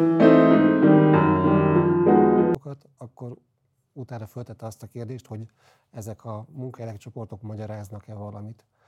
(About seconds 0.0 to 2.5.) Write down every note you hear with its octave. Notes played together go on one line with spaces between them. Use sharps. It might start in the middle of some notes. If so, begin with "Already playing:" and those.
Already playing: E3
A3 C4 D#4
G#2
D#3 G3
F#2
D#3 G3
F3
G#3 B3 D#4 F#4
F3